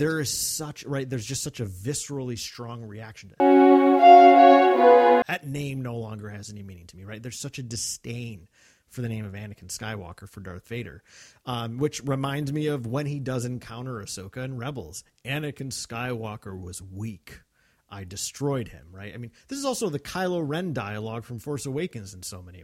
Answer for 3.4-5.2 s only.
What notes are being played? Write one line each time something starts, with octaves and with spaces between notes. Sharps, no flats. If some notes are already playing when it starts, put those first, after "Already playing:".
Already playing: C#4 F#4
C#4 F#4 F5
C#5
B3 F4 G#4 B4